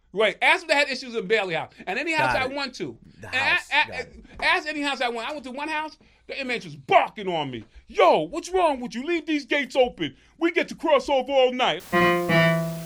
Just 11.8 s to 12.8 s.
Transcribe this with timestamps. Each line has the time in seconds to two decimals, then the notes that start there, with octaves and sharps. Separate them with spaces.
11.93 F3
12.29 E3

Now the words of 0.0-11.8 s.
Wait, ask them that had issues in Bailey House. And any house Got I it. went to. The house, a- a- got ask any house I went. I went to one house, the inmates was barking on me. Yo, what's wrong with you? Leave these gates open. We get to cross over all night.